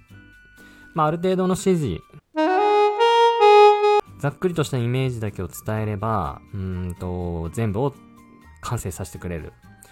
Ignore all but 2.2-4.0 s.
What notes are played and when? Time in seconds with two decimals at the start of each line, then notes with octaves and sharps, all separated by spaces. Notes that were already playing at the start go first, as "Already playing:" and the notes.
2.37 D#4
2.47 F#4
2.58 G#4
2.99 A#4
3.40 G#4
3.82 G#4